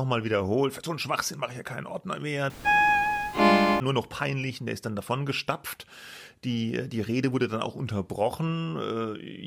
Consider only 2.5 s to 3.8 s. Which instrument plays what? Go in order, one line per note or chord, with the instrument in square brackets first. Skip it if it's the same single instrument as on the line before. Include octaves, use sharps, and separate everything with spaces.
[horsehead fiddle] G#5
[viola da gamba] G3 G#3 F4 [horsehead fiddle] D4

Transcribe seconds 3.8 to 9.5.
nur noch peinlich und der ist dann davon gestapft. Die, die Rede wurde dann auch unterbrochen. Äh,